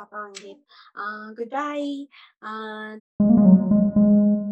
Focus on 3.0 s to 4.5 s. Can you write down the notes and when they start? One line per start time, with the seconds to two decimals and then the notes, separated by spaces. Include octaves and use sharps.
3.20 G#3
3.30 A#3
3.37 G#3
3.45 F#3
3.71 G#3
3.96 G#3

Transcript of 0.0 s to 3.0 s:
одоо ингээд аа goodbye аа